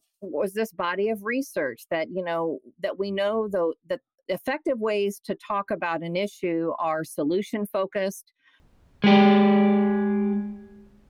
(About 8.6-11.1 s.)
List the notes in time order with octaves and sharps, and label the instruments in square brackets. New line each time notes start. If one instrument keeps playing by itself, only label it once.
[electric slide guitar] G#3 G4